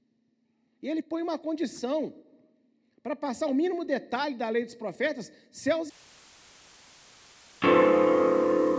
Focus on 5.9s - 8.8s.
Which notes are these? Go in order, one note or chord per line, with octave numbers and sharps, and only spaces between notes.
C#4 D#4 F4 A4 B4 C5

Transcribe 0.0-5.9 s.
E ele põe uma condição para passar o mínimo detalhe da lei dos profetas, céus